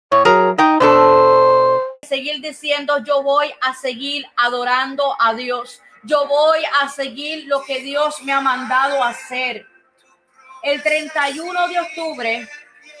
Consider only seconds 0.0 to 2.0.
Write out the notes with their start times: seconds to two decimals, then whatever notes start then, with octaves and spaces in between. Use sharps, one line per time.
0.12 A2 C#5
0.25 F#3 G#4 A#4 A#5
0.58 D#4 D#5 G5
0.80 B2 D4 A4 C5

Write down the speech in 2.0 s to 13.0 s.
seguir diciendo, yo voy a seguir adorando a Dios. Yo voy a seguir lo que Dios me ha mandado hacer. El 31 de octubre,